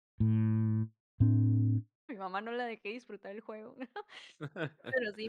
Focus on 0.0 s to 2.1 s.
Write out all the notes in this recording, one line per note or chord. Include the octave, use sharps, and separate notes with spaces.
A2
A2 C4 D4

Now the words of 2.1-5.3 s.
mi mamá no la dejé disfrutar el juego, pero sí